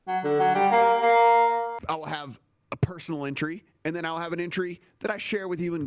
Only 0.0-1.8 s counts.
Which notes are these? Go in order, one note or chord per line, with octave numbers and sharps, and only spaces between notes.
F#3
D3
F#3
G3
A#3
A#3